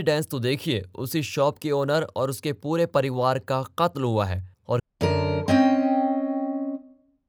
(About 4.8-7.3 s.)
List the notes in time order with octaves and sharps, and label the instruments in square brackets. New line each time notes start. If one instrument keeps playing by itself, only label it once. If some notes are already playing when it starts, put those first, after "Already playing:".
[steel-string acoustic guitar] F#2 D3 A#4
C4 C#4 D#5 G5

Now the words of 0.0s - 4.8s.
तो देखिए, उसी शॉप के ओनर और उसके पूरे परिवार का कत्ल हुआ है और